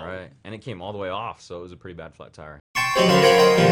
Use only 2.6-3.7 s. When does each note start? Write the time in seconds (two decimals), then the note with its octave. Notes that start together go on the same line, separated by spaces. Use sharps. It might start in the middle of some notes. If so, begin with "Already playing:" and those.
2.75 G5 A5 C6 C#6
2.96 F#3 D#4 E4 G4 C5
3.08 F#2 D3 F#4 F5 B5 C6
3.22 A#4 C5 C#5 F5 G5 B5
3.38 A#4 D#5 G5 C6
3.57 A#2 D3 F3 G3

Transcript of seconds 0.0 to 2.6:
Right. And it came all the way off, so it was a pretty bad flat tire.